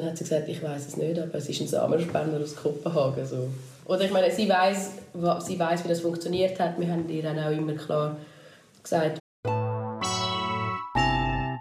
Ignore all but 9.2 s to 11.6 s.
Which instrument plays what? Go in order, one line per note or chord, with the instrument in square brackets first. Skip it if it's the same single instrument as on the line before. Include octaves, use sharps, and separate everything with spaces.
[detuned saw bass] A2 [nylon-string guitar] B4 A5
[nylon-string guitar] F#2 [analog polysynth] B5 C#6 E6
[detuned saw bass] G1 [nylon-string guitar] C3 E4 [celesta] G#5 A#6 F7 [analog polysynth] A5